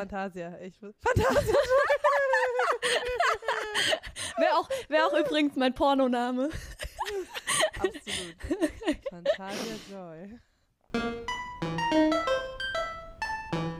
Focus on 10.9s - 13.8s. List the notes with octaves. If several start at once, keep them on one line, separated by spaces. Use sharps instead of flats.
A#3
B5
E3
A#5
D#4
E5
C5
G6
E5
A5
E3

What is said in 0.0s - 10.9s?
Fantasia, ich Fantasia Joy. Wäre auch, wär auch übrigens mein Pornoname. Absolut. Fantasia Joy.